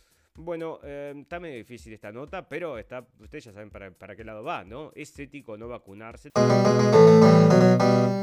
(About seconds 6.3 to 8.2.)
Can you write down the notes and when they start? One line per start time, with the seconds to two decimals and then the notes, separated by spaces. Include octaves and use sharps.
6.36 B2 G#3
6.50 G3
6.65 B2 G#3
6.79 G#3
6.93 A2 E3 A3
7.07 A3
7.22 A2 E3 G3
7.50 B2 F#3
7.61 F#3
7.80 B2 G3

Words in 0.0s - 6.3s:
Bueno, eh, está medio difícil esta nota, pero está, ustedes ya saben para, para, qué lado va, ¿no? ¿Es ético no vacunarse?